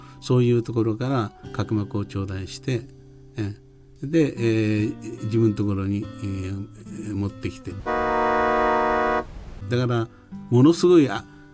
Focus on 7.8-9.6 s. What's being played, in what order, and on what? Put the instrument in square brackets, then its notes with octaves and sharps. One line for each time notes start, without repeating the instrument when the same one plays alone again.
[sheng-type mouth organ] A#3 D#4 F#4 B4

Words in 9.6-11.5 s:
だからものすごいあ